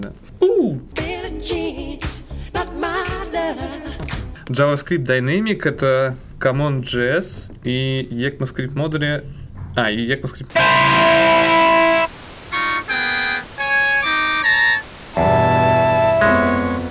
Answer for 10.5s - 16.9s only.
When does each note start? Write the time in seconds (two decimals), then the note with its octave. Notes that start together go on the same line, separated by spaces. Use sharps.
10.57 E4 C5
12.52 G3 D#4 F4 C#6
12.89 A#3 B3 G#4 G5
13.58 C#5 G#5
14.03 C4 D#4 D6
14.43 C#5 A5 A#5
15.17 E2 G2 B2 E4 A5
16.21 F2 G#3 B3 C#5